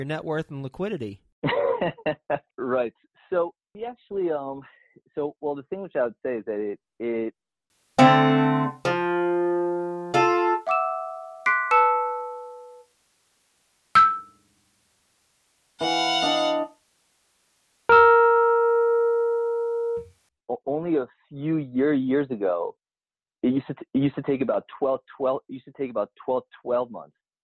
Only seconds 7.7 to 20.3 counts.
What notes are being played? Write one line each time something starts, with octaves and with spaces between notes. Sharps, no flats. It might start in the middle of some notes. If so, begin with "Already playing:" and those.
D3 A3 C4
F3
F4 A4
E5 F#5 D6 E6 E7
C6 D6 F#6 B6 C7 D7
B4 A5 E6 C#7 E7
E6 G6
E3 F5 F#5
D4 D#5
A#4 E6